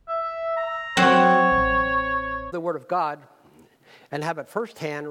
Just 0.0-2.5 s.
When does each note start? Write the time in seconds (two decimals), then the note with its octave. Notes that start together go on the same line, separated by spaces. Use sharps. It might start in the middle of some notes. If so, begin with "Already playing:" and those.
0.08 E5
0.57 A#5
0.97 F#3 C4 C#5 F#5
1.52 A1